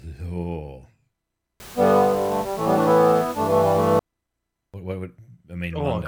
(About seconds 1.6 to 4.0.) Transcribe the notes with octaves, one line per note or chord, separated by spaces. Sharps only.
G2 D3 G3 B3
G3
A3
G3
A2 E3 A3
G3 B3
A3 D4
B3 E4
G2 E3 A3 D4
A3
G3
A3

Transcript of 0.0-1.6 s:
law?